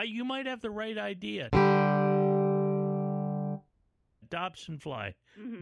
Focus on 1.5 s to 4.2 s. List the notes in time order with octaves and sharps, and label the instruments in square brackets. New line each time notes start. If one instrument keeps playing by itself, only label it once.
[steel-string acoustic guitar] D3 G3 G4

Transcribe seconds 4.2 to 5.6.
Dobson fly. Mhm.